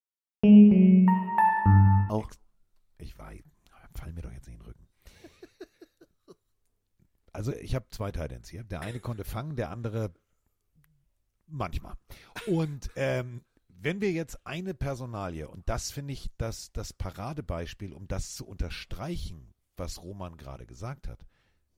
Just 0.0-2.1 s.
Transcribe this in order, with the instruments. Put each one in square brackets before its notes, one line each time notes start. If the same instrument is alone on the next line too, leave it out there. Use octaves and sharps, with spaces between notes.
[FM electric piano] G#3
F#3
A#5
A5
G2